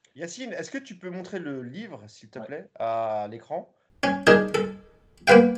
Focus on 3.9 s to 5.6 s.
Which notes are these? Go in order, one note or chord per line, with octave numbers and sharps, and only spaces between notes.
C#4
D4 D#4 G#4 A#4
A4
A#3 B3 B4 F5 G5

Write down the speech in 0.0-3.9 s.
Yacine, est-ce que tu peux montrer le livre, s'il te plaît, à l'écran,